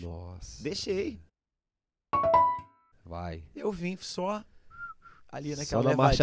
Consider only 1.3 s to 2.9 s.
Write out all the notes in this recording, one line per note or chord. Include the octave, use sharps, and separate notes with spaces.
C#6
E5
B5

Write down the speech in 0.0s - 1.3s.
Nossa. Deixei.